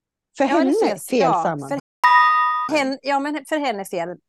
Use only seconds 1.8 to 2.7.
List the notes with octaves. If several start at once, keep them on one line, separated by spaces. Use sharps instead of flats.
B5 D#6 A#6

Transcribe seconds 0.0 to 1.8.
För ja, henne fel ja, sammanhang.